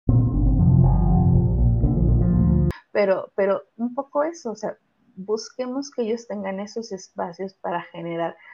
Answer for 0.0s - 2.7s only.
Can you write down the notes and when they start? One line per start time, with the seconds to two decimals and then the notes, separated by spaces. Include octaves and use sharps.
0.09 A#2 C4
0.21 C4
0.33 G1 D4
0.46 C4
0.58 F2 C3 F3
0.71 F3
0.83 G1 F3
1.09 F2 C3
1.33 A#1
1.58 A#2
1.83 A#1 D3
1.96 F3
2.08 A#2 F3
2.21 F3
2.33 D2